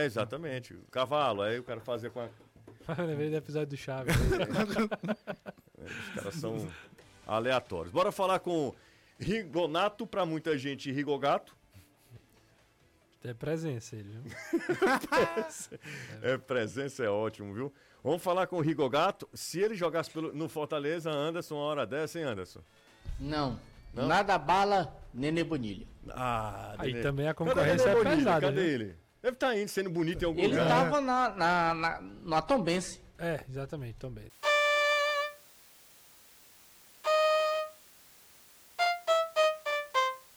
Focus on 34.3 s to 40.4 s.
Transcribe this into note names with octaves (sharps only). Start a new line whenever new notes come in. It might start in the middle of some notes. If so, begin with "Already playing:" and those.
D5
D#5
F5
E5
D#5
D5
C5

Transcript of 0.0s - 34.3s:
exatamente. O cavalo, aí o cara fazia com a. Lembrei do episódio do Chaves. Os caras são aleatórios. Bora falar com Rigonato, pra muita gente, Rigogato. É presença ele, viu? É, presença é ótimo, viu? Vamos falar com o Rigogato. Se ele jogasse pelo- no Fortaleza, Anderson, uma hora dessa, hein, Anderson? Não. Não? Nada bala, Nenê Bonilha. Ah, Aí Nenê. também a Cadê concorrência Nenê é pesada, Cadê viu? ele? Deve estar indo, sendo bonito em algum Ele lugar. estava na, na, na, na Tombense. É, exatamente, Tom Benz.